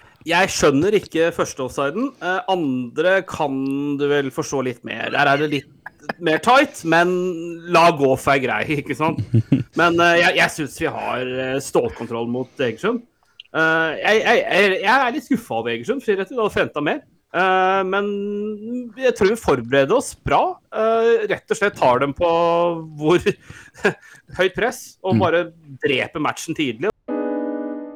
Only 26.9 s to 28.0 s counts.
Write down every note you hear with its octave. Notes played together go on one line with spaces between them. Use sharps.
B3 D4 D#4 G#4 B4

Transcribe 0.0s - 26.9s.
Jeg skjønner ikke første offsiden. Eh, andre kan du vel forstå litt mer. Der er det litt mer tight, men la gå for ei grei, ikke sant? Men eh, jeg, jeg syns vi har eh, stålkontroll mot Egersund. Jeg, jeg, jeg, er litt skuffa over Egersund, for jeg hadde forventa mer. Men jeg tror vi forbereder oss bra. Rett og slett tar dem på hvor høyt press og bare dreper matchen tidlig.